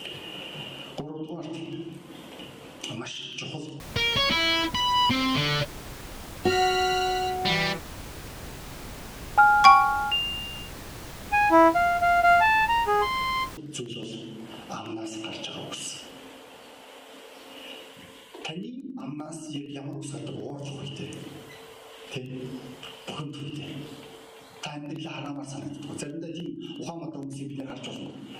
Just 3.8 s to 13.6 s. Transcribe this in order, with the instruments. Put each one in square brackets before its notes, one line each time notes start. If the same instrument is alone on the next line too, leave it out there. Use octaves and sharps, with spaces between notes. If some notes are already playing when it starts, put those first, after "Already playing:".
[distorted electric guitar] A#4
C#5
E4
B5
C4
D3
[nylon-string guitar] F#4 [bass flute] F#5 [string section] F6 F#6 B6
[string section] E3 [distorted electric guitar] G3
[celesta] G#5 F6
[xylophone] G5 C#6
[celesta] F7
[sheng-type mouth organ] G#5
E4
F5
F5
F5
A5
A#5
G#4
C6